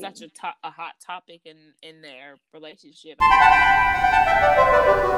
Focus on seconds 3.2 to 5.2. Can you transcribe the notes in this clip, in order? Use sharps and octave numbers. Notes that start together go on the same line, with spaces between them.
A5 C6
G5 B5
F#5 A5
G5 B5
F#5
G5
F#5 A5
E5 G5
D5 F#5
C5 E5
B4 D5
G4 B4
F#4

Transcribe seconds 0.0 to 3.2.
such a to- a hot topic in in their relationship.